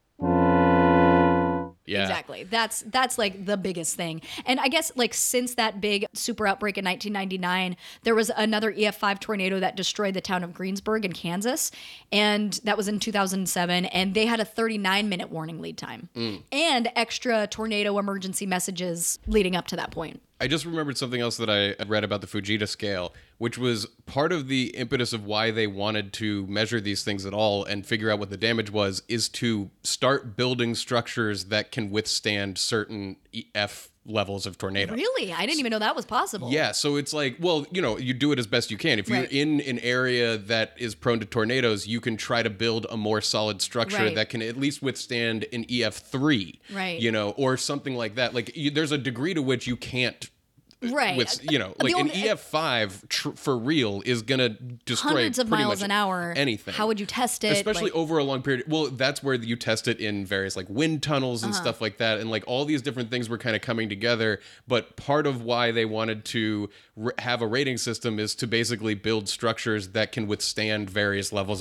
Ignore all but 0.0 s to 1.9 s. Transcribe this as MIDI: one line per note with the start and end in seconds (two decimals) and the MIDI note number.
0.22 1.66 41
0.22 1.66 61
0.22 1.66 65
0.22 1.66 71
0.22 1.66 81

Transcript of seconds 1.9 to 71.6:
Yeah, Exactly. That's that's like the biggest thing. And I guess like since that big super outbreak in 1999, there was another EF5 tornado that destroyed the town of Greensburg in Kansas, and that was in 2007 and they had a 39 minute warning lead time Mm. and extra tornado emergency messages leading up to that point. I just remembered something else that I read about the Fujita scale, which was part of the impetus of why they wanted to measure these things at all and figure out what the damage was, is to start building structures that can withstand certain EF levels of tornado. Really? I didn't even know that was possible. Yeah, so it's like, well, you know, you do it as best you can. If you're in an area that is prone to tornadoes, you can try to build a more solid structure Right. that can at least withstand an EF3. Right. You know, or something like that. Like, you, there's a degree to which you can't. Right. With you know, like only- an EF5 tr- for real is gonna destroy Hundreds of miles much an hour. Anything. How would you test it? especially Like- over a long period well that's where you test it in various like wind tunnels Uh-huh. and stuff like that and like all these different things were kind of coming together but part of why they wanted to r- have a rating system is to basically build structures that can withstand various levels